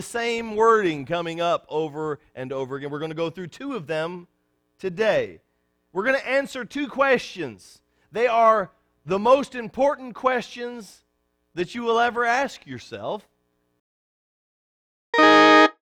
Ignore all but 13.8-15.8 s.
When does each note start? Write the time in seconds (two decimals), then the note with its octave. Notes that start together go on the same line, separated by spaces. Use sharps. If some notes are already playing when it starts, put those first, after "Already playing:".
15.14 A#4
15.18 D#4
15.23 G#4